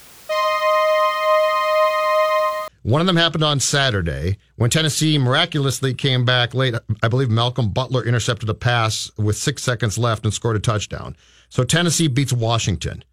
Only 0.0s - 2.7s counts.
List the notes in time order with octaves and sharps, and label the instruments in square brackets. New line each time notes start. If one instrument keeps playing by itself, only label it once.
[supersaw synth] D#5 C6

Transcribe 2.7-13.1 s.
One of them happened on Saturday when Tennessee miraculously came back late. I believe Malcolm Butler intercepted a pass with six seconds left and scored a touchdown. So Tennessee beats Washington.